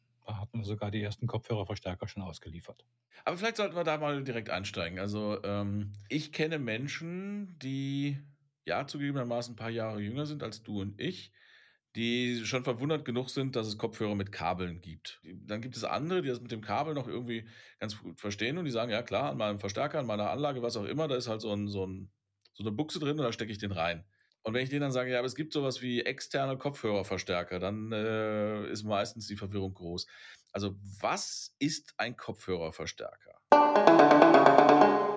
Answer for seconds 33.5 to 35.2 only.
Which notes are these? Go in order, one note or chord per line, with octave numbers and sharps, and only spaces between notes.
D4
G#3
E3
D3
D3
E3
C#3
C#3
D3
D3
G#3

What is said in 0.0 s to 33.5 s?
Hatten wir sogar die ersten Kopfhörerverstärker schon ausgeliefert. Aber vielleicht sollten wir da mal direkt einsteigen. Also ähm, ich kenne Menschen, die ja zugegebenermaßen ein paar Jahre jünger sind als du und ich, die schon verwundert genug sind, dass es Kopfhörer mit Kabeln gibt. Dann gibt es andere, die das mit dem Kabel noch irgendwie ganz gut verstehen und die sagen, ja klar, an meinem Verstärker, an meiner Anlage, was auch immer, da ist halt so, ein, so, ein, so eine Buchse drin und da stecke ich den rein. Und wenn ich denen dann sage, ja, aber es gibt sowas wie externe Kopfhörerverstärker, dann äh, ist meistens die Verwirrung groß. Also was ist ein Kopfhörerverstärker?